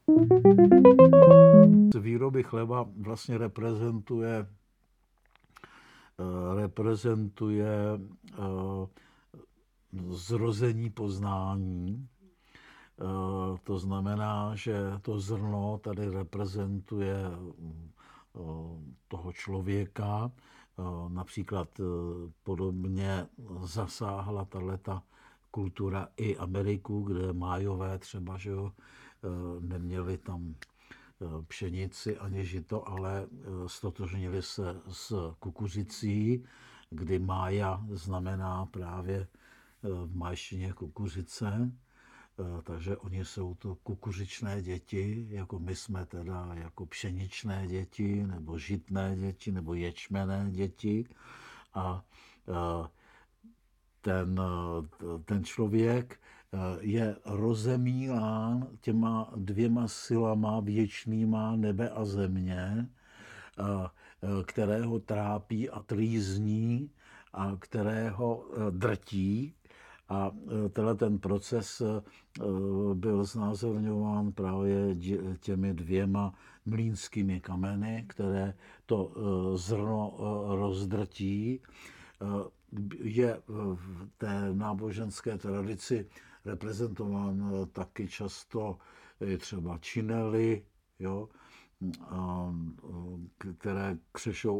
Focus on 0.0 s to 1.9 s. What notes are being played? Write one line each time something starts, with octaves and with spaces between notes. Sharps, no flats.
D#4
A#2 E4
F#4
G3 G4
F4
C4 F4
B4
E3 C5
C#5
C5
E3 C#5
G#3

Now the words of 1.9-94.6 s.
výroby chleba vlastně reprezentuje reprezentuje zrození poznání. To znamená, že to zrno tady reprezentuje toho člověka, Například podobně zasáhla tato kultura i Ameriku, kde májové třeba, že jo, neměli tam pšenici ani žito, ale stotožnili se s kukuřicí, kdy mája znamená právě v majštině kukuřice. Eh, takže oni jsou to kukuřičné děti, jako my jsme teda jako pšeničné děti, nebo žitné děti, nebo ječmené děti. A eh, ten, eh, ten člověk je rozemílán těma dvěma silama věčnýma nebe a země, kterého trápí a trýzní a kterého drtí a tenhle ten proces byl znázorňován právě těmi dvěma mlínskými kameny, které to zrno rozdrtí. Je v té náboženské tradici reprezentován taky často třeba činely, jo, které křešou